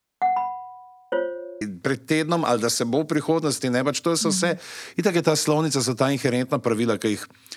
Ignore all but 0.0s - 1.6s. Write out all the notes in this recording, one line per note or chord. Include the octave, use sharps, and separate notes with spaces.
F#5
B5
F4 C5 C#5